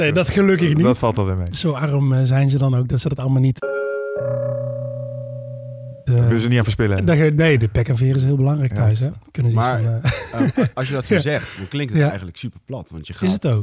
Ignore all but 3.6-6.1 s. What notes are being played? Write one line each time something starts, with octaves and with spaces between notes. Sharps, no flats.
G#4 C#5 F6
B2 C#5 D5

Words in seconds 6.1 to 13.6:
eh, Willen ze niet aan verspillen. dat nee, de pek en veer is heel belangrijk Ja, thuis. Hè? Kunnen ze iets Maar- van, eh, als je dat zo zegt, dan klinkt het Ja. eigenlijk super plat. Want je gaat, het ook.